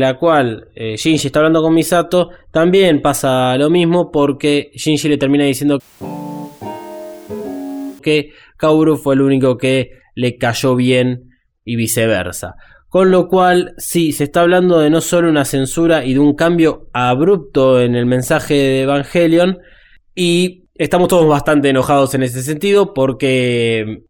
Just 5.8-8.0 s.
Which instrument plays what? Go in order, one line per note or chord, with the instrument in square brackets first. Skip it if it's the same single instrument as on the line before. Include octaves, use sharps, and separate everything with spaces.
[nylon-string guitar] D3 F3 A3 B3 G#5 A5
G#3 D#4 F4 A4 G5
A3 G#4 B4
G#3 C#4 F#4